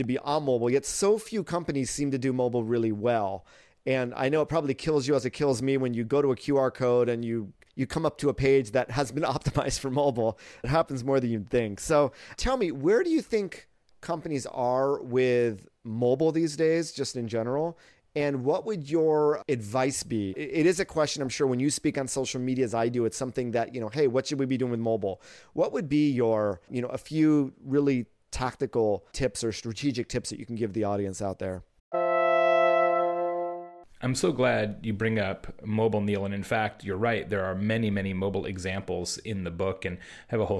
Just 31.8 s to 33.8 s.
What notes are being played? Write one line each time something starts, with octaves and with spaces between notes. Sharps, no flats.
F3 E5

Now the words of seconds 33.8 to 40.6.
I'm so glad you bring up mobile, Neal. And in fact, you're right. There are many, many mobile examples in the book, and have a whole